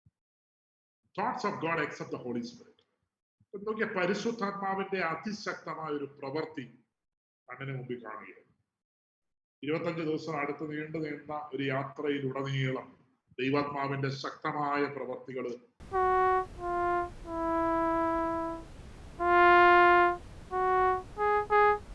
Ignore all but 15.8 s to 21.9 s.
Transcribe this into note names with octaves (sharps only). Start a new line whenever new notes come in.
F#4
F4
E4
F4
F#4
G#4
G#4